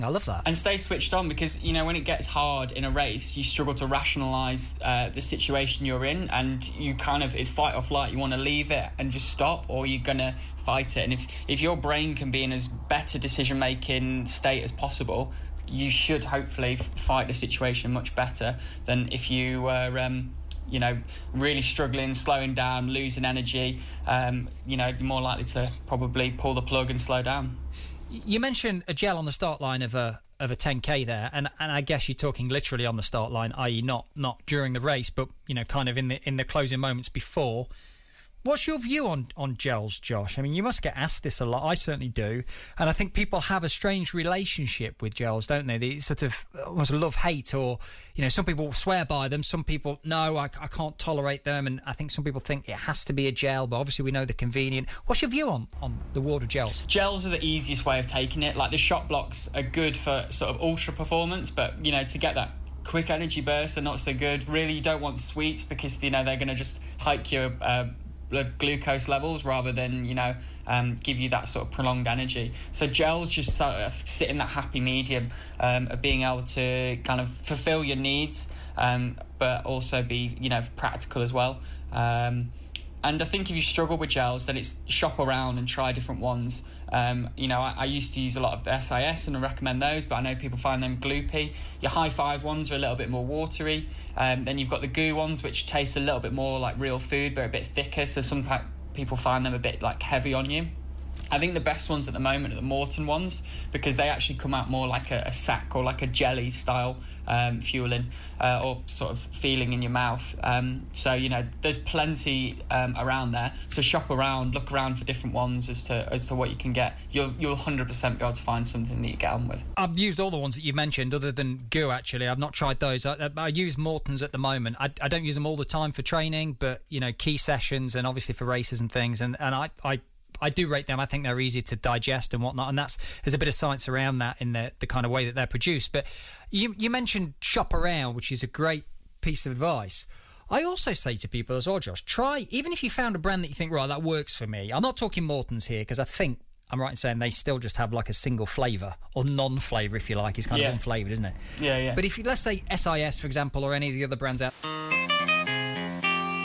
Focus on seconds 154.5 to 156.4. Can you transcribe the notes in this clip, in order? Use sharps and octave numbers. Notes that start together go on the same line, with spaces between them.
D#3
F2 C5
D5
F2
D#5
C3 G#4
F2
F2 G4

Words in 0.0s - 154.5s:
I love that. and stay switched on because you know when it gets hard in a race you struggle to rationalize uh, the situation you're in and you kind of it's fight or flight you want to leave it and just stop or you're gonna fight it and if if your brain can be in as better decision making state as possible you should hopefully fight the situation much better than if you were um, you know, really struggling, slowing down, losing energy, um, you know, you're more likely to probably pull the plug and slow down. You mentioned a gel on the start line of a of a 10k there, and and I guess you're talking literally on the start line, i.e., not not during the race, but you know, kind of in the in the closing moments before. What's your view on, on gels, Josh? I mean, you must get asked this a lot. I certainly do. And I think people have a strange relationship with gels, don't they? They sort of almost love hate, or, you know, some people swear by them. Some people, no, I, I can't tolerate them. And I think some people think it has to be a gel, but obviously we know they're convenient. What's your view on, on the world of gels? Gels are the easiest way of taking it. Like the Shot Bloks are good for sort of ultra performance, but you know, to get that quick energy burst, they're not so good. Really, you don't want sweets because you know they're going to just hike your uh, blood glucose levels rather than you know um, give you that sort of prolonged energy. So gels just sort of sit in that happy medium um, of being able to kind of fulfill your needs, um, but also be you know practical as well. Um, and I think if you struggle with gels, then it's shop around and try different ones. Um, you know, I, I, used to use a lot of the SIS and I recommend those, but I know people find them gloopy. Your High5 ones are a little bit more watery. Um, then you've got the GU ones, which taste a little bit more like real food, but a bit thicker. So some people find them a bit like heavy on you. I think the best ones at the moment are the Maurten ones because they actually come out more like a, a sack or like a jelly style um, fueling uh, or sort of feeling in your mouth. Um, so you know, there's plenty um, around there. So shop around, look around for different ones as to as to what you can get. You'll you'll 100% be able to find something that you get on with. I've used all the ones that you mentioned, other than GU. Actually, I've not tried those. I, I use Maurtens at the moment. I, I don't use them all the time for training, but you know, key sessions and obviously for races and things. And and I I I do rate them. I think they're easy to digest and whatnot, and that's there's a bit of science around that in the the kind of way that they're produced. But you you mentioned shop around, which is a great piece of advice. I also say to people as well, Josh, try even if you found a brand that you think right that works for me. I'm not talking Maurten's here because I think I'm right in saying they still just have like a single flavour or non-flavour, if you like. It's kind Yeah. of unflavoured, isn't it? Yeah, yeah. But if you let's say SIS, for example, or any of the other brands out